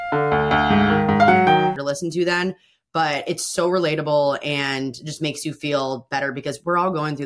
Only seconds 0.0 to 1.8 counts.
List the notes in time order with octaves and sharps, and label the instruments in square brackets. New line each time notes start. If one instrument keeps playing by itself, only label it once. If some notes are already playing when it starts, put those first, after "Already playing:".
Already playing: [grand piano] F5
D3
D2
D2
G#2
D#3
G#2
F5
F#3 F#5
D#3 G5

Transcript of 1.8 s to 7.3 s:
to listen to then. But it's so relatable and just makes you feel better because we're all going through